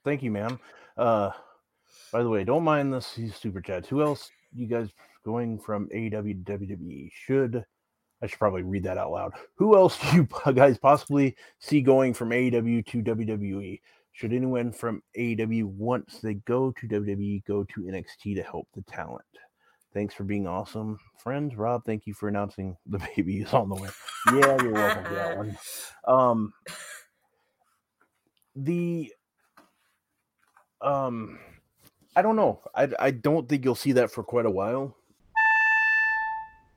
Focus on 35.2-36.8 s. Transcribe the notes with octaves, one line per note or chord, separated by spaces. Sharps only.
A5